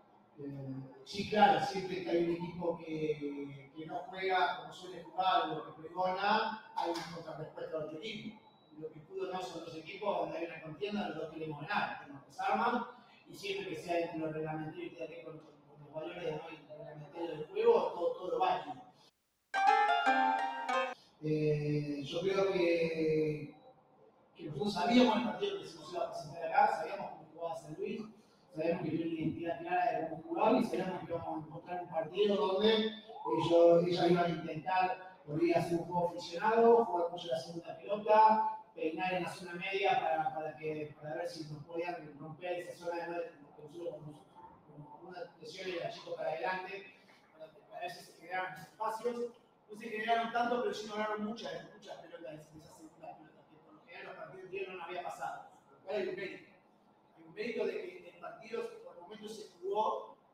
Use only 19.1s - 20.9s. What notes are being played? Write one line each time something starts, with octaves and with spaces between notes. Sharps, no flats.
G5 A#5 D6
G#4 A4
F5
C4 D4
A#5
B3 C5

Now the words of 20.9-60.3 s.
Eh, yo creo que, que nosotros sabíamos el partido que se nos iba a presentar acá, sabíamos cómo jugaba San Luis, sabemos que tiene una identidad clara de cómo jugar y sabemos que vamos a encontrar un partido donde ellos, ellos iban a intentar volver a hacer un juego funcionado, jugar mucho la segunda pelota, peinar en la zona media para, para, que, para ver si nos podían romper esa zona de que nosotros con, una lesión y la chico para adelante, para, ver si se generaban espacios. No se generaron tanto, pero sí nos ganaron muchas, muchas pelotas de esa segunda pelota, que por lo general los partidos no había pasado. ¿Cuál es el mérito? de que el partido por momentos se jugó